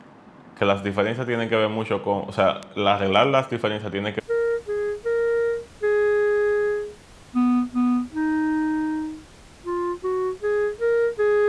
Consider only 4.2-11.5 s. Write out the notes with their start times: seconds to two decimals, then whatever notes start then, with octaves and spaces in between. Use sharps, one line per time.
4.29 A#4
4.67 G#4
5.05 A#4
5.83 G#4
7.35 B3
7.74 B3
8.12 D#4
9.66 F4
10.04 F#4
10.42 G#4
10.81 A#4
11.19 G#4